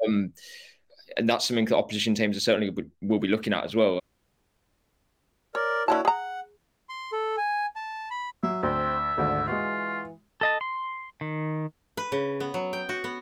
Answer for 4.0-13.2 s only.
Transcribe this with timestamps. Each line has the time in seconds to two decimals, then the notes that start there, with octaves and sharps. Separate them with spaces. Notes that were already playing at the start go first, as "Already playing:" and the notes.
5.55 A#4 C#5 D5
5.88 D3 A#3 E4 F#4 C#5 A5
6.05 G#4 F#5 A#5
6.89 C6
7.12 A4
7.37 G#5
7.76 A5
8.11 B5
8.43 F#3 E5
8.63 D2 C4 E5
9.18 G#1 D2 D3
9.48 E3 G#3 F4 F#4
10.41 A4 D#5 A5
10.61 C6
11.21 D#3
11.97 B4
12.12 C#3
12.40 B3
12.54 F#3
12.73 G5
12.89 F#4
13.04 B3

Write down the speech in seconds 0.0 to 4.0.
Um, and that's something that opposition teams are certainly will be looking at as well.